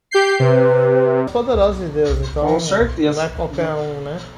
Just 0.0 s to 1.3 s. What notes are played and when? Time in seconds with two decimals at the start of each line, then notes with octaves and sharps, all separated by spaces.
0.11 G4 G6 C7
0.40 C3 B4